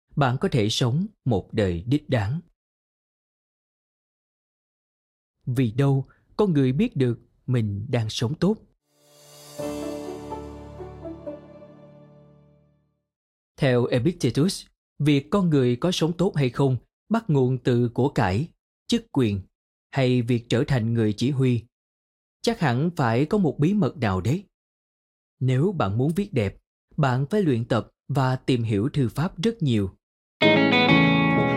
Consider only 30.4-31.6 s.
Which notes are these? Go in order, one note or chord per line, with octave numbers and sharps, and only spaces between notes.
A2 E3 G#3 D#4
C#4
B3
E2 C#3 E3 A3 C#4 E4
B2 G#3 B3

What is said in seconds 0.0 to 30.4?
bạn có thể sống một đời đích đáng vì đâu con người biết được mình đang sống tốt? Theo epictetus, việc con người có sống tốt hay không bắt nguồn từ của cải, chức quyền hay việc trở thành người chỉ huy. Chắc hẳn phải có một bí mật nào đấy. Nếu bạn muốn viết đẹp, bạn phải luyện tập và tìm hiểu thư pháp rất nhiều.